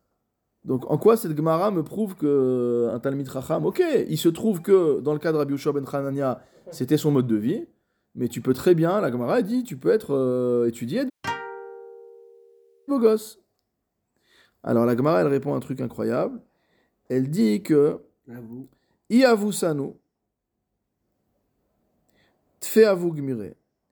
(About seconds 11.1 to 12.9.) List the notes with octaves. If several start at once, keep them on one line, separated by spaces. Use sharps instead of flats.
G4 A#4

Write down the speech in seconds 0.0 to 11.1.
Donc en quoi cette Gemara me prouve que un Talmid Racham, ok, il se trouve que dans le cas de Rabbi Yoshua ben Hanania, c'était son mode de vie, mais tu peux très bien, la Gemara dit, tu peux être euh, étudié et être